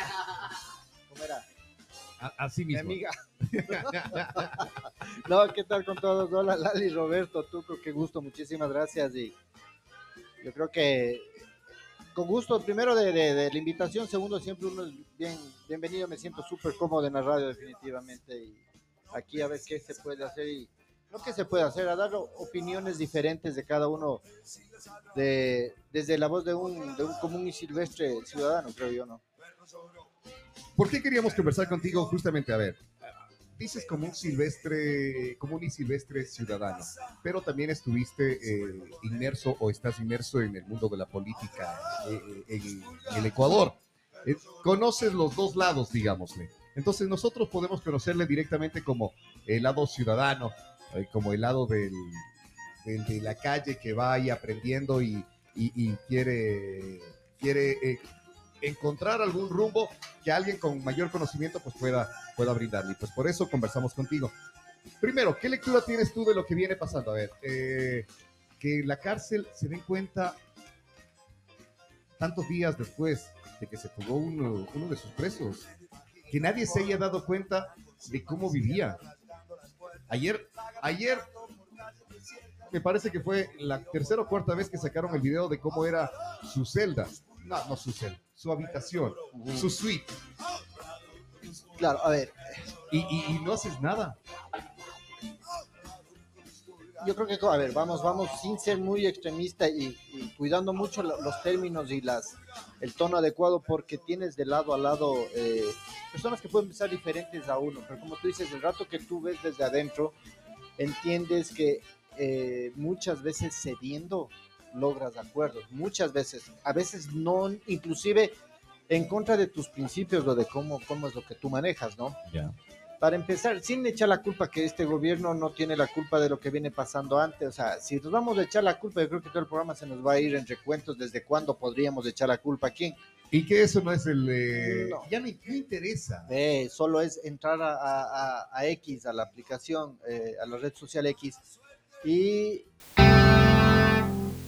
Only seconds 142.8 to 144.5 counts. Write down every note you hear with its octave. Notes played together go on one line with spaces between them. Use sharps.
F1 C#2 C3 G3 A3 B3 G4 G5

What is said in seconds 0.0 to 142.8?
¿Cómo era? Así Mi mismo. amiga. no, ¿qué tal con todos? Hola, Lali, Roberto, Tuco, qué gusto, muchísimas gracias. Y yo creo que con gusto, primero de, de- de la invitación, segundo, siempre uno es bien, bienvenido, me siento súper cómodo en la radio, definitivamente. Y aquí a ver qué se puede hacer y lo que se puede hacer, a dar opiniones diferentes de cada uno, de, desde la voz de un, de un común y silvestre ciudadano, creo yo, ¿no? ¿Por qué queríamos conversar contigo? Justamente, a ver, dices como un silvestre, común y silvestre ciudadano, pero también estuviste eh, inmerso o estás inmerso en el mundo de la política eh, en, el Ecuador. Eh, conoces los dos lados, digámosle. Entonces nosotros podemos conocerle directamente como el lado ciudadano, eh, como el lado del, de la calle que va ahí aprendiendo y quiere, quiere eh, encontrar algún rumbo que alguien con mayor conocimiento pues pueda, pueda brindarle. Y pues por eso conversamos contigo. Primero, ¿qué lectura tienes tú de lo que viene pasando? A ver, eh, que la cárcel se den cuenta tantos días después de que se fugó uno, uno de sus presos, que nadie se haya dado cuenta de cómo vivía. Ayer, ayer me parece que fue la tercera o cuarta vez que sacaron el video de cómo era su celda. No, no su celda, su habitación, su suite. Claro, a ver, Y, y- y no haces nada. yo creo que, a ver, vamos, vamos, sin ser muy extremista y, y cuidando mucho lo- los términos y las, el tono adecuado, porque tienes de lado a lado eh, personas que pueden pensar diferentes a uno, pero como tú dices, el rato que tú ves desde adentro, entiendes que eh, muchas veces cediendo logras acuerdos, muchas veces, a veces no, inclusive en contra de tus principios o de cómo, cómo es lo que tú manejas, ¿no? Para empezar, sin echar la culpa que este gobierno no tiene la culpa de lo que viene pasando antes, o sea, si nos vamos a echar la culpa, yo creo que todo el programa se nos va a ir en recuentos desde cuándo podríamos echar la culpa a quién. Y que eso no es el... eh, No. Ya no, no interesa. Ve, solo es entrar a, a- a- a X, a la aplicación, eh, a la red social X, y